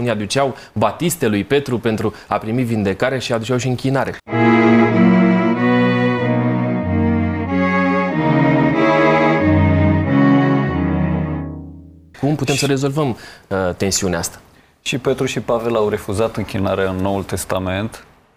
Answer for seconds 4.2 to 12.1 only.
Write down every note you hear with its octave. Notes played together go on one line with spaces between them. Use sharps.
A#2 A#3 E4 G#4
A#2 F#3 A#3 E4
B2 F#3 B3 F#4 B4
B2 F#3 A#3 D#4
F#2 D#3 A#3
F#3 C#4 G#4 C#5
D#2 C#3 E3 A#3 D#4
D#3 A#3 E4 G#4 C#5
F#2 D#3 G#3 D#4
C#3 E3 G#3 C#4 F#4
E2 D#3 F#3 C#4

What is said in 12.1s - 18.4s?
Cum putem să rezolvăm uh, tensiunea asta. Și Petru și Pavel au refuzat închinarea în Noul Testament.